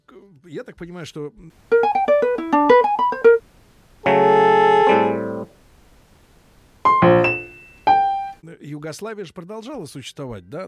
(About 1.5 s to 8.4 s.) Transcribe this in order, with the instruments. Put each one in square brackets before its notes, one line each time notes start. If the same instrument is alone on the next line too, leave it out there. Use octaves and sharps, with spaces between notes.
[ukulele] A#4
G#5
G5
D5
B4
E4
D4
B4
G#5
B5
C5
A#4
[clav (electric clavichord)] C#3 F#3 A3 [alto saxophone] G#4 [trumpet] A4
[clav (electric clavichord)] A2 G3 C4
[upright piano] C6
A#1
E7
G5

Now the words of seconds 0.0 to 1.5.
я так понимаю, что